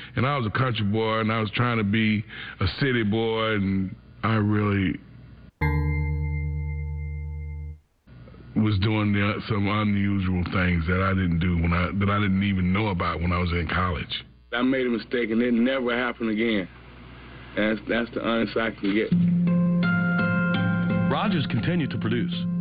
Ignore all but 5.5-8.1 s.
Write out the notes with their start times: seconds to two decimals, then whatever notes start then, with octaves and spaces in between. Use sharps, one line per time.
5.61 D#2 D3 C7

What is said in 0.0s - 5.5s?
And I was a country boy, and I was trying to be a city boy, and I really